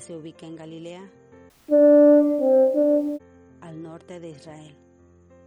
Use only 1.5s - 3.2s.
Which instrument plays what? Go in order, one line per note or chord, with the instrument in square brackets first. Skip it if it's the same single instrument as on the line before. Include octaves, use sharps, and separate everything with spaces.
[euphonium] D4
C4
D4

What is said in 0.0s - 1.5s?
se ubica en Galilea,